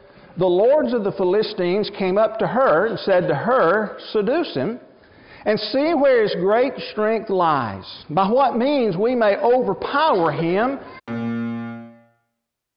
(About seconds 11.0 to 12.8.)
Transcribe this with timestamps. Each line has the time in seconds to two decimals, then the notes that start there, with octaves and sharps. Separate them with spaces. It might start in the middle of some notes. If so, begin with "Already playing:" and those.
11.08 A#2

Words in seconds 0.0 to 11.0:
The lords of the Philistines came up to her and said to her, Seduce him, and see where his great strength lies. By what means we may overpower him,